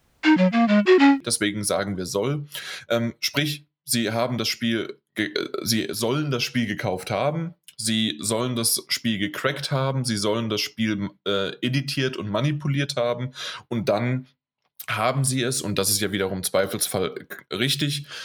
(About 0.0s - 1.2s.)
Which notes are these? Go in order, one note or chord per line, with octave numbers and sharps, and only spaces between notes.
D#4
F#3
A#3
G#3
F#4
C#4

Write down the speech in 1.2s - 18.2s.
Deswegen sagen wir soll. Ähm, sprich, sie haben das Spiel, äh, sie sollen das Spiel gekauft haben. Sie sollen das Spiel gecrackt haben, sie sollen das Spiel äh, editiert und manipuliert haben und dann haben sie es, und das ist ja wiederum Zweifelsfall richtig,